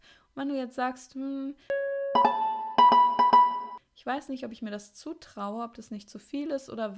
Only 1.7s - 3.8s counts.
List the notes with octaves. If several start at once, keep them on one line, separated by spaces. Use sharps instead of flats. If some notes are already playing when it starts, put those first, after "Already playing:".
Already playing: C#5
B5
A5
B5
B5
B5
B5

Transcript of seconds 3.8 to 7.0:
ich weiß nicht, ob ich mir das zutraue, ob das nicht zu viel ist oder